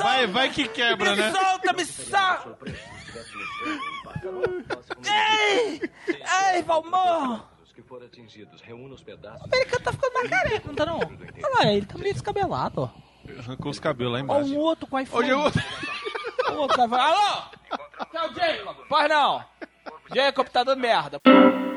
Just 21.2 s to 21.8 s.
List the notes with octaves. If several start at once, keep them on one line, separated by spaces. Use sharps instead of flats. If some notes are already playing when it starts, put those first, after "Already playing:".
B2 G3 C4 D4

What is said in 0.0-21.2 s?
Vai, vai que quebra, me né? solta, me solta. Ei, ei, Valmor. Os que foram atingidos, reúna os pedaços. O americano tá ficando mais careca, não tá não? Olha lá, ele tá meio descabelado, ó. Arrancou os cabelos lá embaixo. um outro com iPhone. Hoje eu... O outro cara fala, alô? O Jacob? Pois não. Jacob tá dando merda.